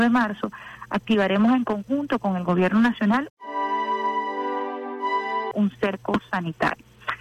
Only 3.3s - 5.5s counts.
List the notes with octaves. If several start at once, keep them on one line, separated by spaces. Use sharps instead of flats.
A3 D4 G4 B5
B3 D4 G4
A3 G4 B5